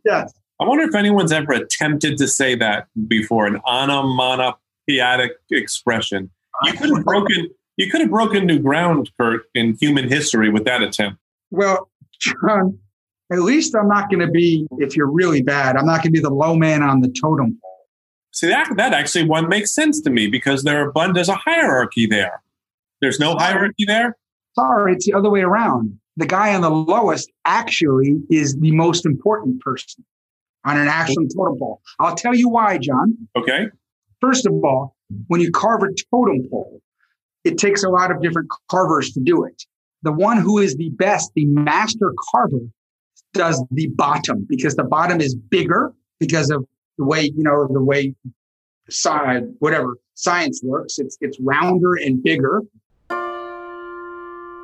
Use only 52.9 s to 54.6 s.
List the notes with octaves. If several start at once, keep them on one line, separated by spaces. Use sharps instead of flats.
F4 D5